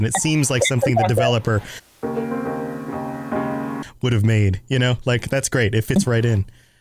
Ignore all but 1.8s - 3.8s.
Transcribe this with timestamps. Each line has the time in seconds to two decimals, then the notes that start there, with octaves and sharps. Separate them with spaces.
2.03 D#2 C#3 A#3
2.17 A#3
2.31 C4
2.45 D#2 C#3 A#3
2.88 D#2 C#3
3.31 D#2 C#3 G#3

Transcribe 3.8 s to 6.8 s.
would have made, you know? Like that's great. It fits right in.